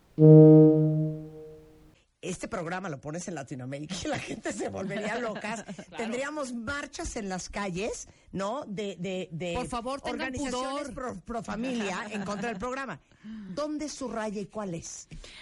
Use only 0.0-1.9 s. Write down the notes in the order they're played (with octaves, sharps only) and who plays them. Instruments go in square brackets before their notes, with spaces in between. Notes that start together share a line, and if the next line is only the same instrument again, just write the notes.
[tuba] D#3